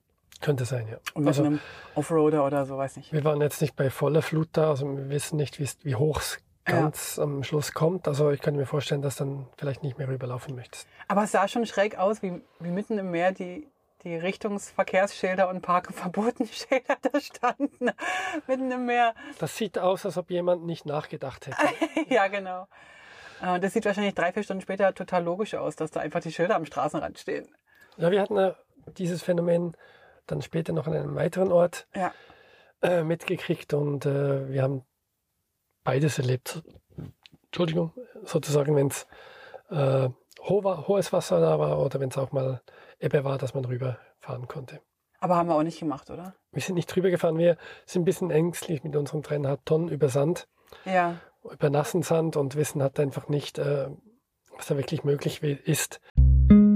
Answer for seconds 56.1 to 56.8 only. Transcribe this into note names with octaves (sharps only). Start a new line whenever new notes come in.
C2
G#3